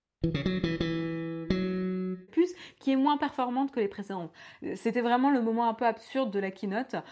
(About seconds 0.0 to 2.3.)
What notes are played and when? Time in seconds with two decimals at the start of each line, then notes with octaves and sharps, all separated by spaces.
0.24 E3
0.34 C#3
0.46 F#3
0.64 E3
0.80 E3
1.50 F#3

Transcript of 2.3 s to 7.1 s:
puce qui est moins performante que les précédentes. C'était vraiment le moment un peu absurde de la keynote